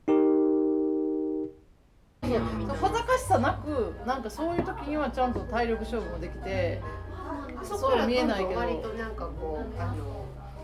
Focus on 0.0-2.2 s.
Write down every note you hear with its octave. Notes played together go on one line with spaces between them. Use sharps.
D#4 G4 A#4